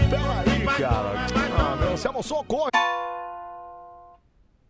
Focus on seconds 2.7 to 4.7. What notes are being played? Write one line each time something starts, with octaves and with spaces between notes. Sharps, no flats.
F4 B4 A5 C#6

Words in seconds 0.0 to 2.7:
Peraí, cara. Ah, meu, Anselmo, socorro.